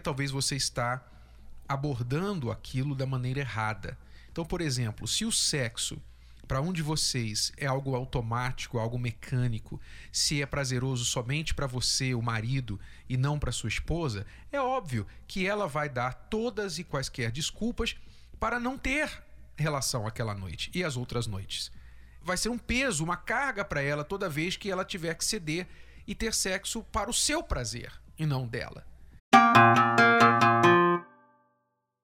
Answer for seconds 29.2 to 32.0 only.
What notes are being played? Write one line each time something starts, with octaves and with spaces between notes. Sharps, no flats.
A#3 G5
A#2
A#2
A#3
A#2
A#2
F3